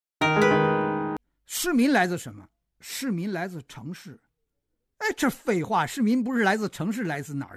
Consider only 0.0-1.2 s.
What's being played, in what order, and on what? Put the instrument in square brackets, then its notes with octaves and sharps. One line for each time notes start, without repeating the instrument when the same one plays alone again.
[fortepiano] D#3 [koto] A#4
[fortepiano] G#3
[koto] B4
[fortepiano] D#3